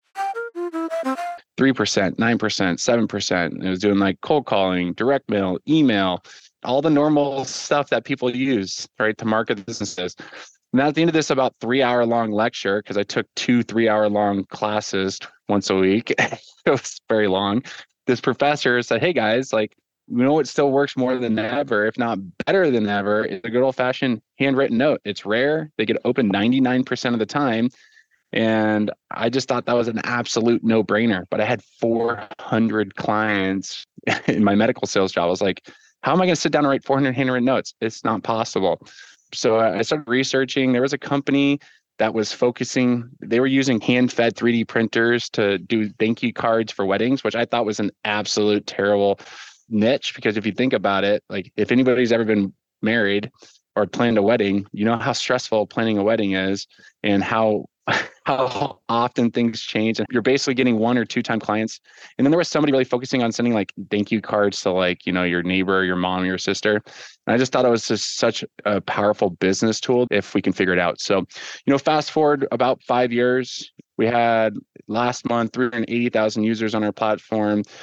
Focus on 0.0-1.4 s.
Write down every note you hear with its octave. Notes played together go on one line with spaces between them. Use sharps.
G5
A#4
F4
E4
E5
C4
F5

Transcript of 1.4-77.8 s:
3% 9% 7% it was doing like cold calling direct mail email all the normal stuff that people use right to market businesses and at the end of this about three hour long lecture because i took two three hour long classes once a week it was very long this professor said hey guys like you know what still works more than ever, if not better than ever, is a good old fashioned handwritten note. It's rare. They get open 99% of the time. And I just thought that was an absolute no brainer. But I had 400 clients in my medical sales job. I was like, how am I going to sit down and write 400 handwritten notes? It's not possible. So I started researching. There was a company that was focusing, they were using hand fed 3D printers to do thank you cards for weddings, which I thought was an absolute terrible niche because if you think about it, like if anybody's ever been married or planned a wedding, you know how stressful planning a wedding is and how how often things change and you're basically getting one or two time clients and then there was somebody really focusing on sending like thank you cards to like you know your neighbor your mom your sister and i just thought it was just such a powerful business tool if we can figure it out so you know fast forward about five years we had last month 380,000 users on our platform.